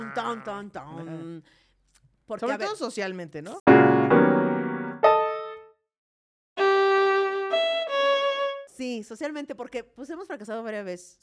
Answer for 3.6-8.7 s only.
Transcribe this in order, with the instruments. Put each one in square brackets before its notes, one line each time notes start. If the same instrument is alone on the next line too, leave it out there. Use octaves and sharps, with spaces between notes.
[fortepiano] A#2 C#3 G#3 F4 F#4
D#3 F#3 G3 A#3 B3 C#4
A4 D#5 A5
[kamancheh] G4
E5
C#5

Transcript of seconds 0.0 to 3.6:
Un tan, tan, tan. Porque, Sobre ver, todo socialmente, ¿no?